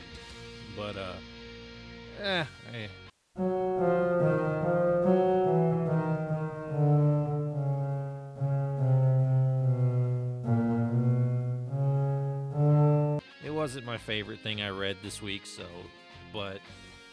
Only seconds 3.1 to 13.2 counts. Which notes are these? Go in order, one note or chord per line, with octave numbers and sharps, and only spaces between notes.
F#3
F3
D#3
F3
F#3
E3
D#3
D#3
D3
C#3
C#3
C3
C3
B2
A#2
B2
C#3
D3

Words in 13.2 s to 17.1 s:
it wasn't my favorite thing I read this week. So, but